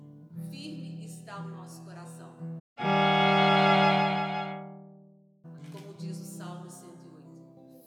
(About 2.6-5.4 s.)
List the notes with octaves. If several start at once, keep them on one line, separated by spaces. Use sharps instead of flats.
D#3 G3 F5 F#5 G#5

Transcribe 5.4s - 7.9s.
como diz o Salmo 108.